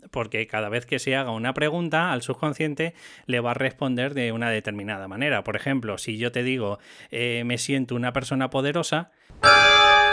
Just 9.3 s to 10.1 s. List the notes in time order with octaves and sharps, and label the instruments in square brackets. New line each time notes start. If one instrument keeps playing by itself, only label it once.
[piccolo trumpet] G#4 [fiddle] D5 [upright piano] E6 F6 [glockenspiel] G6 G#6 D#7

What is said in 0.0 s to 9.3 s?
Porque cada vez que se haga una pregunta al subconsciente, le va a responder de una determinada manera. Por ejemplo, si yo te digo, eh, me siento una persona poderosa,